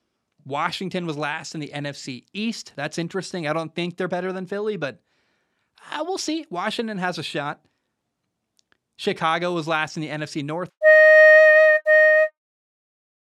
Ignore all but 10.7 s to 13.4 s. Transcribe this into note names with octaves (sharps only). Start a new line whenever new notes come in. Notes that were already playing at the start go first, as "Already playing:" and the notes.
D#5
D#5